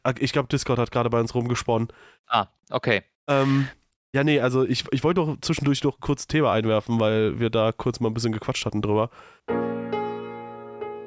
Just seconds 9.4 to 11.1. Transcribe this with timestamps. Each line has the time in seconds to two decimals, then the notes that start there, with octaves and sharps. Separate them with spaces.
9.48 A#2 F3 A#3 C#4 G#4 A#4
9.92 G#4
10.81 G#4